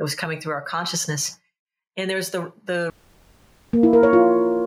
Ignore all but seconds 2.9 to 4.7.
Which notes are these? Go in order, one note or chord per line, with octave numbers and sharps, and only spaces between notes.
A#3
E4
A#4
C#5
F4